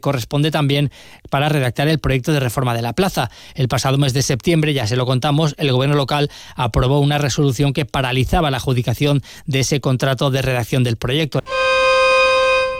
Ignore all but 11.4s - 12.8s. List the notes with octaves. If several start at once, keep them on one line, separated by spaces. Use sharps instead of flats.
C5 D#6